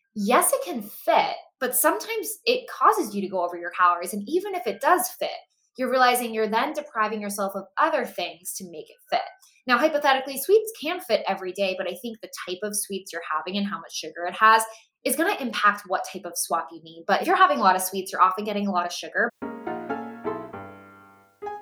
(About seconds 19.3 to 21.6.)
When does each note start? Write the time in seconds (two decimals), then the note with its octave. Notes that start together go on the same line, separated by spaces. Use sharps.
19.42 G#3 A#3 C#4
19.66 A#1 D#4 F4 F#5
19.89 A#2 C#4 A4 F5 G#5 F6
20.24 B1 E4 G#4 A4 C6
20.53 G2
21.42 G#4 G#5